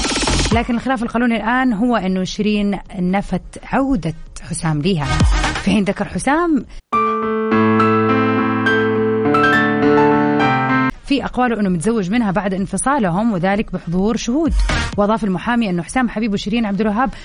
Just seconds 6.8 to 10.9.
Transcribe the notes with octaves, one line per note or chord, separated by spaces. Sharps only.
A3 D6
A3
A2
A3 E6
C4
A2
A3 G6
A3
D3
E6
G6
A3 A6
D3
A5
A3
C3 G5
C4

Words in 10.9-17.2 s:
في أقواله إنه متزوج منها بعد انفصالهم وذلك بحضور شهود. وأضاف المحامي إنه حسام حبيب وشيرين عبد الوهاب